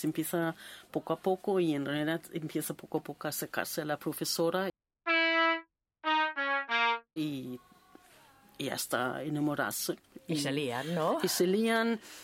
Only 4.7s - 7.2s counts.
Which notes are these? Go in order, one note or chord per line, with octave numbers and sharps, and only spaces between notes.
E4
D#4
C#4
A#3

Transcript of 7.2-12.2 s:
y y hasta enamorarse Y se lían, ¿no? y se lían